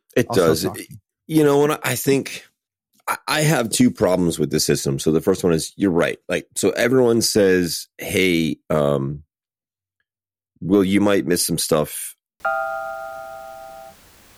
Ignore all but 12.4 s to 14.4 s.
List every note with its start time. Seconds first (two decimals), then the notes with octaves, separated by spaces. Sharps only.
12.45 E5 G5 D#6 F6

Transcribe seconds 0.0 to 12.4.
It I'll does. You know, and I think I- I have two problems with the system. So the first one is you're right. Like, so everyone says, "Hey, um, well, you might miss some stuff."